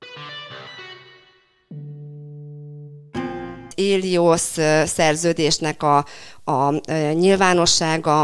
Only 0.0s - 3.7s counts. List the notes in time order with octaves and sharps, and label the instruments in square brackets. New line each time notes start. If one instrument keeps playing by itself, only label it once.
[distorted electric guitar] B4
D3
D5
C2
B5
F#4
[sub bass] D3
[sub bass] G#1 [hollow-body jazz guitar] A#2 F3 C4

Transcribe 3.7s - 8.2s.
Élios szerződésnek a, a nyilvánossága,